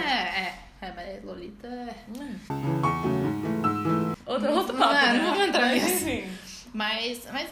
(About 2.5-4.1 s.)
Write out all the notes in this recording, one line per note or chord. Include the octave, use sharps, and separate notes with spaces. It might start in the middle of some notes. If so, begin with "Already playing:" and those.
Already playing: C#2 A5
C#3 E3
E2 C#6
C#3 F#3 A3
G#2
E3 A3
G#2 E6
E3 A3